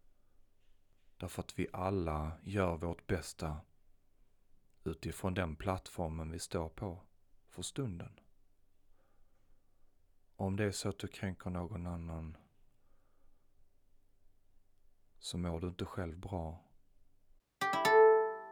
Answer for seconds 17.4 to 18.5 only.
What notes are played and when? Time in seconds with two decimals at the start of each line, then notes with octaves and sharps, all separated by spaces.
17.61 G4
17.73 E4
17.85 A4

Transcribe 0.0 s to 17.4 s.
Därför att vi alla gör vårt bästa utifrån den plattformen vi står på för stunden. Om det är så att du kränker någon annan så mår du inte själv bra.